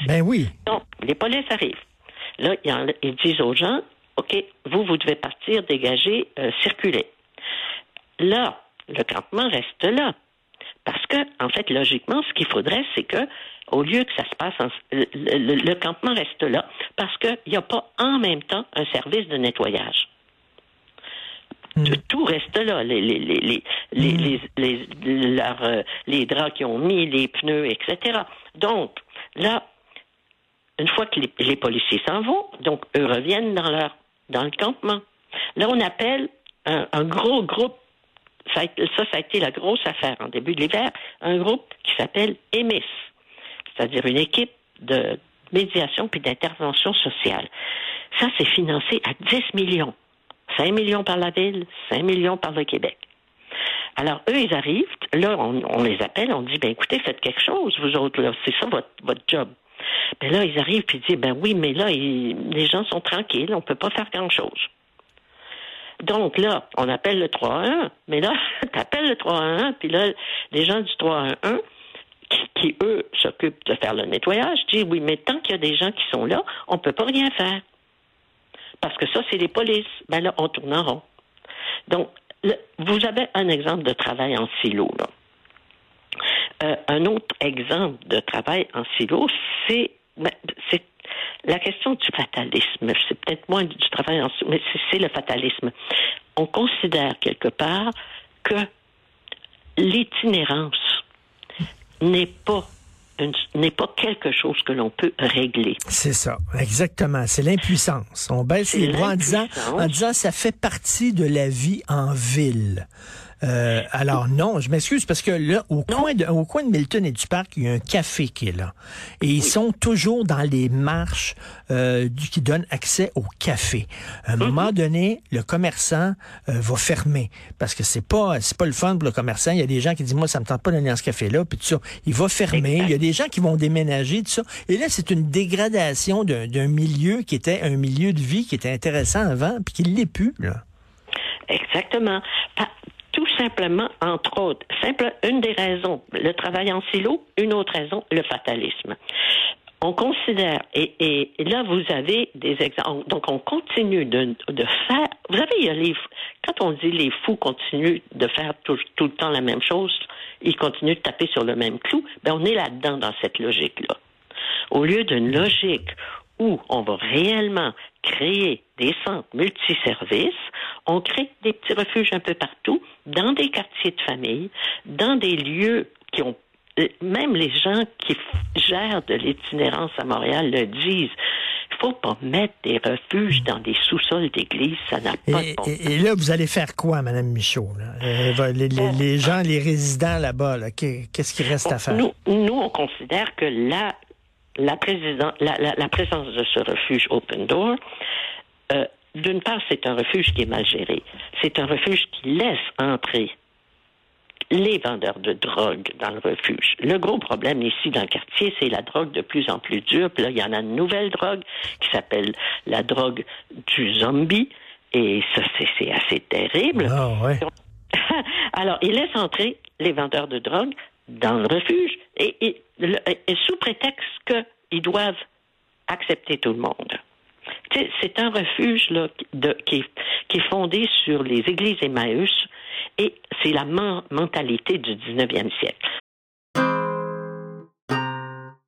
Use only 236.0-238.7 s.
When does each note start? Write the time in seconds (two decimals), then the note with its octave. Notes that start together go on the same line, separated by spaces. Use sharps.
236.55 E3 G#3 C4 C5
237.89 C3 G#4 A#5